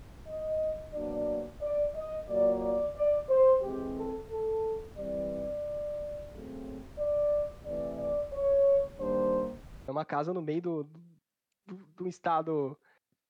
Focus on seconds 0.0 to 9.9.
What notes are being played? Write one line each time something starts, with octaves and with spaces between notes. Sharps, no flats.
D#5
B2 F#3 A#3 D4 D5
D5
D#5
A#2 F#3 A#3 D5
D5
D5
C5
E3 G#3 C4 G4
A4
A4
E3 G3 C4 D5
C#3 F#3 A3 C4
D5
C3 E3 A3 D5
D5
C#5
D#3 G3 A#3 D4 C5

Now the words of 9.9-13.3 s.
É uma casa no meio do, do, do estado.